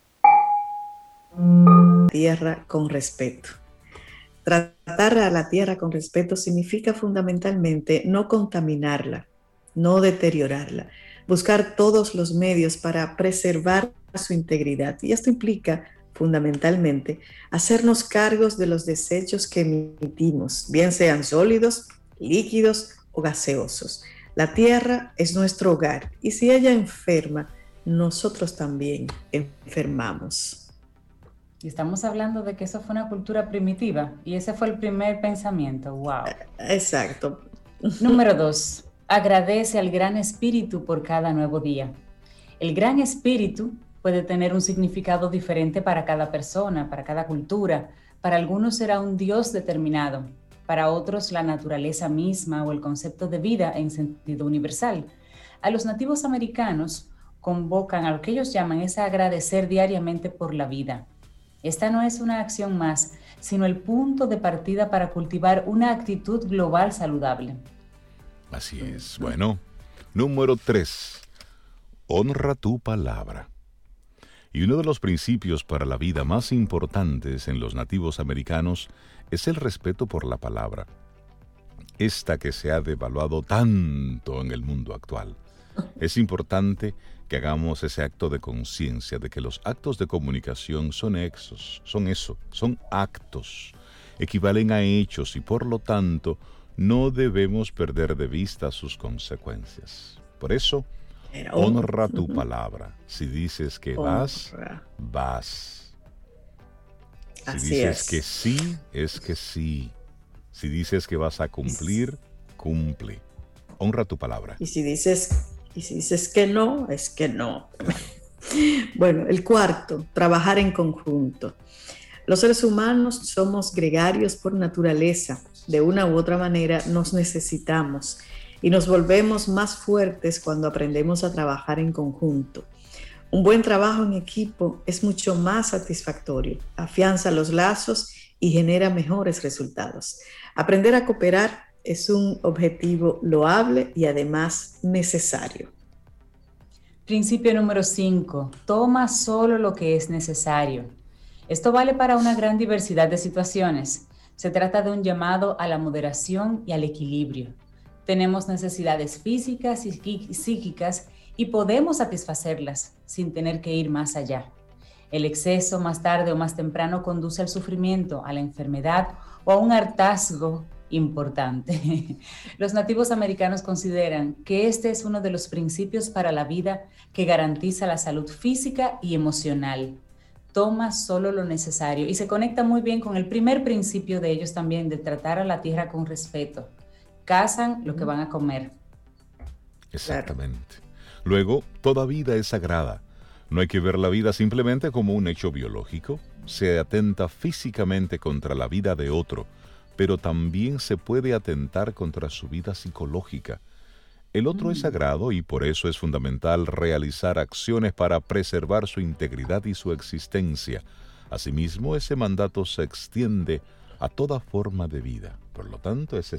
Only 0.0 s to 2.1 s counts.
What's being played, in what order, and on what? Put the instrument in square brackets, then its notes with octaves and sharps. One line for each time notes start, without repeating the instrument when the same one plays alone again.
[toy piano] G#5
[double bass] F3
[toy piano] A4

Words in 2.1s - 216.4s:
tierra con respeto. Tratar a la tierra con respeto significa fundamentalmente no contaminarla, no deteriorarla, buscar todos los medios para preservar su integridad. Y esto implica fundamentalmente hacernos cargos de los desechos que emitimos, bien sean sólidos, líquidos o gaseosos. La tierra es nuestro hogar y si ella enferma, nosotros también enfermamos. Y estamos hablando de que eso fue una cultura primitiva y ese fue el primer pensamiento. ¡Wow! Exacto. Número dos, agradece al Gran Espíritu por cada nuevo día. El Gran Espíritu puede tener un significado diferente para cada persona, para cada cultura. Para algunos será un Dios determinado, para otros la naturaleza misma o el concepto de vida en sentido universal. A los nativos americanos convocan a lo que ellos llaman es agradecer diariamente por la vida esta no es una acción más, sino el punto de partida para cultivar una actitud global saludable. Así es. Bueno, número 3. Honra tu palabra. Y uno de los principios para la vida más importantes en los nativos americanos es el respeto por la palabra. esta que se ha devaluado tanto en el mundo actual. Es importante que hagamos ese acto de conciencia de que los actos de comunicación son exos, son eso, son actos, equivalen a hechos y por lo tanto no debemos perder de vista sus consecuencias. Por eso, honra tu palabra. Si dices que vas, vas. Si dices que sí, es que sí. Si dices que vas a cumplir, cumple. Honra tu palabra. Y si dices y si dices que no, es que no. bueno, el cuarto, trabajar en conjunto. Los seres humanos somos gregarios por naturaleza. De una u otra manera nos necesitamos y nos volvemos más fuertes cuando aprendemos a trabajar en conjunto. Un buen trabajo en equipo es mucho más satisfactorio, afianza los lazos y genera mejores resultados. Aprender a cooperar es un objetivo loable y además necesario. Principio número 5. Toma solo lo que es necesario. Esto vale para una gran diversidad de situaciones. Se trata de un llamado a la moderación y al equilibrio. Tenemos necesidades físicas y psíquicas y podemos satisfacerlas sin tener que ir más allá. El exceso más tarde o más temprano conduce al sufrimiento, a la enfermedad o a un hartazgo importante. Los nativos americanos consideran que este es uno de los principios para la vida que garantiza la salud física y emocional. Toma solo lo necesario y se conecta muy bien con el primer principio de ellos también, de tratar a la tierra con respeto. Cazan lo que van a comer. Exactamente. Luego, toda vida es sagrada. No hay que ver la vida simplemente como un hecho biológico. Se atenta físicamente contra la vida de otro pero también se puede atentar contra su vida psicológica. El otro es mm. sagrado y por eso es fundamental realizar acciones para preservar su integridad y su existencia. Asimismo, ese mandato se extiende a toda forma de vida. Por lo tanto, ese